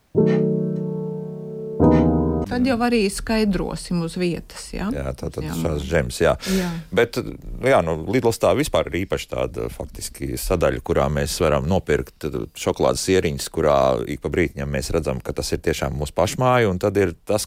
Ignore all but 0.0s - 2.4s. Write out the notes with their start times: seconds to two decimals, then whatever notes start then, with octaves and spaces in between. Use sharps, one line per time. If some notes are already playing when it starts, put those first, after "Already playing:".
0.15 D#3 F#3 A3
1.80 D#2 C#3 E3 B3 D#4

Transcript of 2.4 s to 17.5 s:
Tad, tad jau arī skaidrosim uz vietas. Jā, jā tā tad šās žems, jā. jā. Bet, jā, nu, Lidls tā vispār ir īpaši tāda faktiski sadaļa, kurā mēs varam nopirkt šokolādes ieriņas, kurā ik pa brītiņam mēs redzam, ka tas ir tiešām mūsu pašmāja, un tad ir tas,